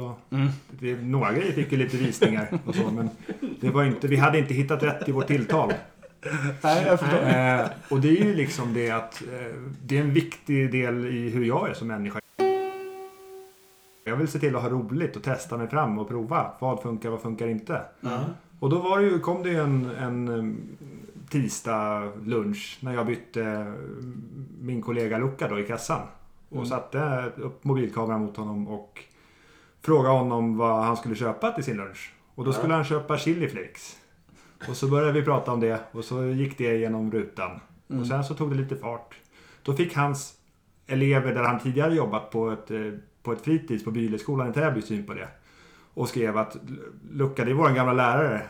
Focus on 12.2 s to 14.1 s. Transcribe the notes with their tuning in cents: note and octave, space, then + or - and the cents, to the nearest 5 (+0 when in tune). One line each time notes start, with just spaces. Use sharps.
G4 -45